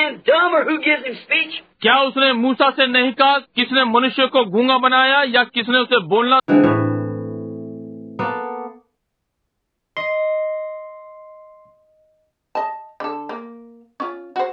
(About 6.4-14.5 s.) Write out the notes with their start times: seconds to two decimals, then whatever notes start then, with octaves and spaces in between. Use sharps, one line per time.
6.48 D3 E3 G#3 C4
6.63 A2 E3 E5
8.19 A#3 B3 A4
9.97 D#5 C6
12.55 D#5 A5
13.00 D3 A4
13.29 A#3
14.00 C#4 F4
14.36 F#4 C5